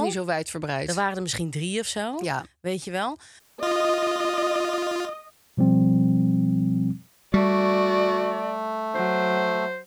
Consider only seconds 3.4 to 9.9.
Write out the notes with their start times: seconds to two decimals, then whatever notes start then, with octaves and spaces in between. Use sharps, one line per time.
3.63 F4 D#5
5.57 B2 F3 G3 C4
7.34 G3 A3 F#4 D5
8.95 F#3 C5